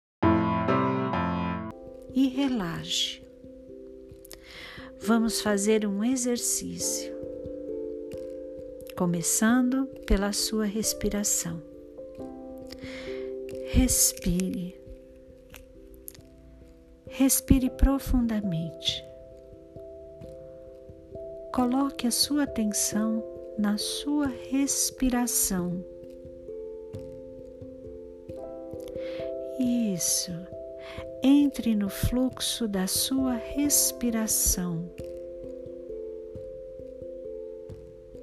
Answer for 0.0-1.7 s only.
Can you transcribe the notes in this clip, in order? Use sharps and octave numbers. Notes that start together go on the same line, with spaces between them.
F2 A2
C3 G3
F2